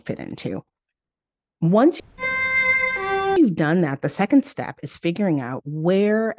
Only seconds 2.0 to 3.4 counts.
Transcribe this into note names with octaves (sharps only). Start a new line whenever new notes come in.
C5
G4